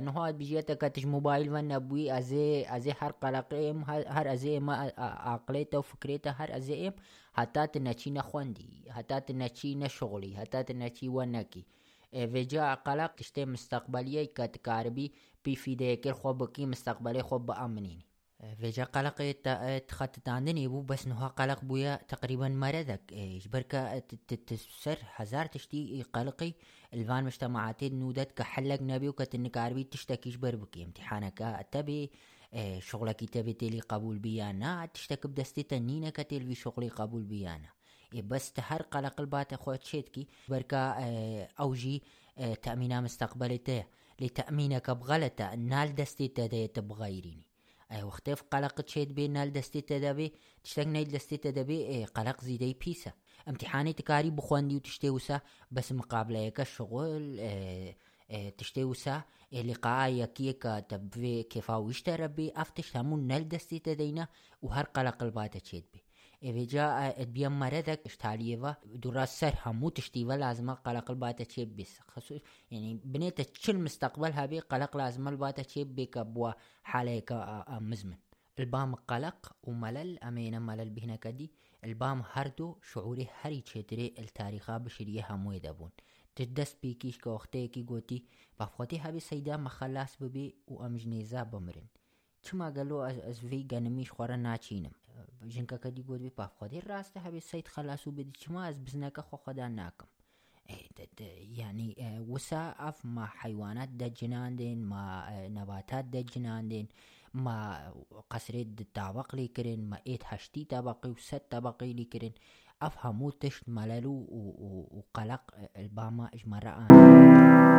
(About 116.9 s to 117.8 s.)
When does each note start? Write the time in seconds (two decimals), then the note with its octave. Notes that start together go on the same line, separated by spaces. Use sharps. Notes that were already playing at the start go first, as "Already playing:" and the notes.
Already playing: C3 E3 G3